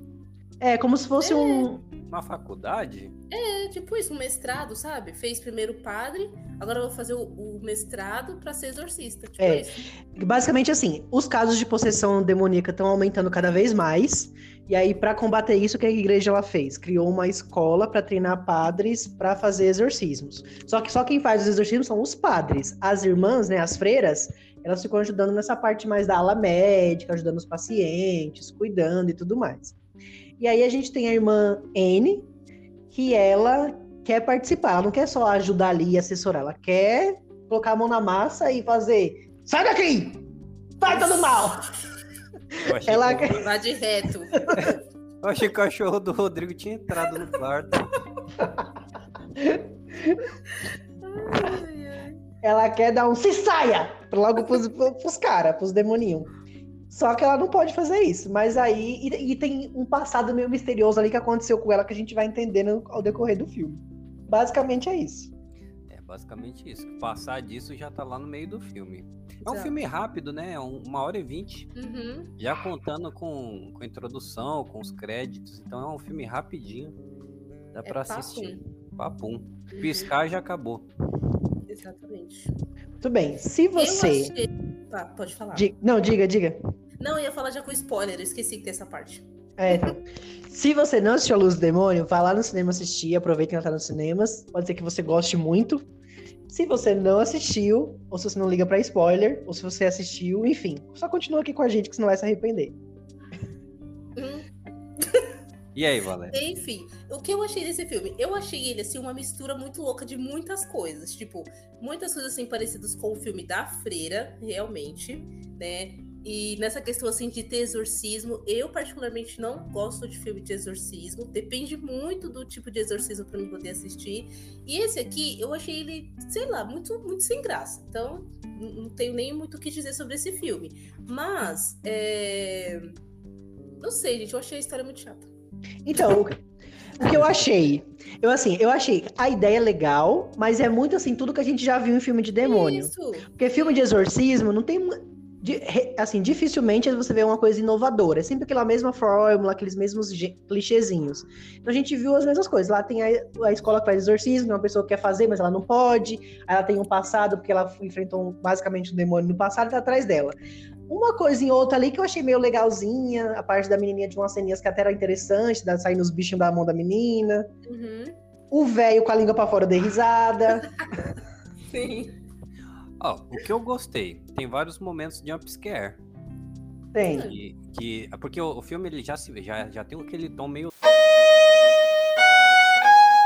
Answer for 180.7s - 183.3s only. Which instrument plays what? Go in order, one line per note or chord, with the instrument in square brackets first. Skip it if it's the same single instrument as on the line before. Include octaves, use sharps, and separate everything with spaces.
[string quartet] D#5
F#5
G#5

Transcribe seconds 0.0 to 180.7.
é? É como se fosse um. Uma faculdade? É tipo isso, um mestrado, sabe? Fez primeiro padre, agora eu vou fazer o, o mestrado pra ser exorcista. Tipo É. isso. Basicamente assim, os casos de possessão demoníaca estão aumentando cada vez mais. E aí, pra combater isso, o que a igreja ela fez? Criou uma escola pra treinar padres pra fazer exorcismos. Só que só quem faz os exorcismos são os padres. As irmãs, né, as freiras, elas ficam ajudando nessa parte mais da ala médica, ajudando os pacientes, cuidando e tudo mais. E aí a gente tem a irmã N, que ela quer participar, ela não quer só ajudar ali e assessorar, ela quer colocar a mão na massa e fazer Sai daqui! Vai todo mal! Eu achei, Ela que, Vá de reto. eu achei que o cachorro do Rodrigo tinha entrado no quarto. Ela quer dar um se saia! Logo pros, pros caras, pros demoninhos. Só que ela não pode fazer isso. Mas aí. E, e tem um passado meio misterioso ali que aconteceu com ela que a gente vai entendendo ao decorrer do filme. Basicamente é isso. É basicamente isso. Passar disso já tá lá no meio do filme. É um Exato. filme rápido, né? Uma hora e vinte. Uhum. Já contando com, com a introdução, com os créditos. Então é um filme rapidinho. Dá É pra papum. assistir. Papum. Piscar já acabou. Exatamente. Muito bem. Se você. Eu achei... Tá, pode falar. Di- Não, diga, diga. Não, eu ia falar já com spoiler, eu esqueci que tem essa parte. É. Se você não assistiu a Luz do Demônio, vai lá no cinema assistir, aproveita que ela tá nos cinemas. Pode ser que você goste muito. Se você não assistiu, ou se você não liga pra spoiler, ou se você assistiu, enfim, só continua aqui com a gente que você não vai se arrepender. Hum, E aí, Valéria? Enfim, o que eu achei desse filme? Eu achei ele, assim, uma mistura muito louca de muitas coisas. Tipo, muitas coisas, assim, parecidas com o filme da Freira, realmente, né? E nessa questão, assim, de ter exorcismo, eu particularmente não gosto de filme de exorcismo. Depende muito do tipo de exorcismo para mim poder assistir. E esse aqui, eu achei ele, sei lá, muito, muito sem graça. Então, não tenho nem muito o que dizer sobre esse filme. Mas, é... não sei, gente, eu achei a história muito chata. Então, o que eu achei? Eu assim, eu achei a ideia legal, mas é muito assim, tudo que a gente já viu em filme de demônio. Isso. Porque filme de exorcismo não tem assim, dificilmente você vê uma coisa inovadora. É sempre aquela mesma fórmula, aqueles mesmos clichêzinhos. Então a gente viu as mesmas coisas. Lá tem a, a escola que faz exorcismo, uma pessoa que quer fazer, mas ela não pode. Aí ela tem um passado, porque ela enfrentou basicamente um demônio no passado e tá atrás dela. Uma coisa em outra ali que eu achei meio legalzinha, a parte da menininha de umas ceninhas que até era interessante, da, saindo os bichinhos da mão da menina. Uhum. O velho com a língua pra fora de risada. Sim. Ó, o que eu gostei, tem vários momentos de jumpscare. Tem. Que, que, porque o, o, filme ele já, se, já, já tem aquele tom meio